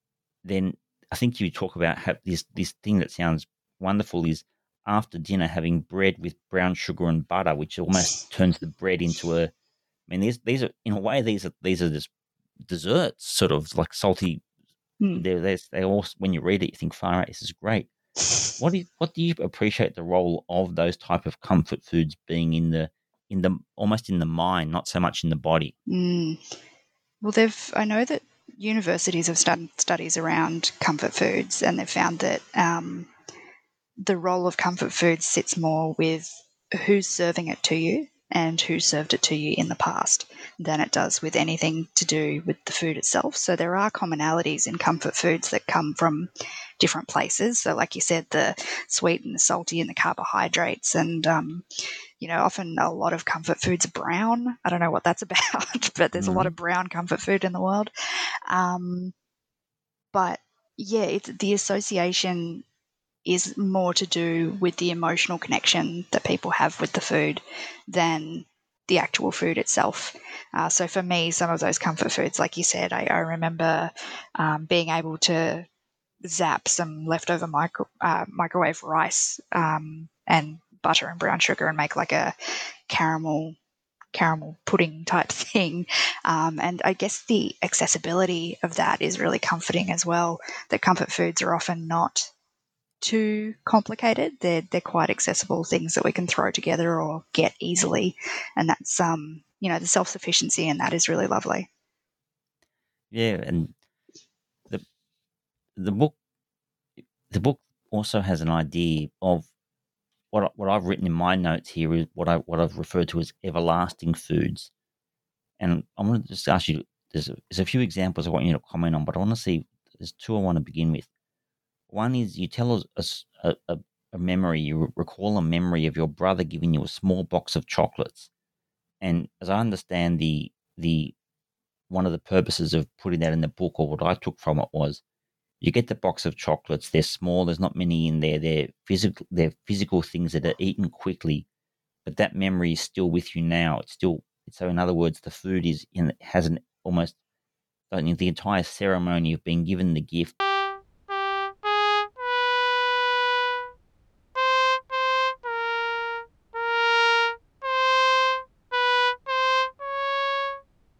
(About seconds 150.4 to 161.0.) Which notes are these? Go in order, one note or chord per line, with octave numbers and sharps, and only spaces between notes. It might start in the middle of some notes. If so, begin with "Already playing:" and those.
Already playing: G4
G4
G#4
B4
C5
C5
A#4
A#4
C5
B4
C5
C#5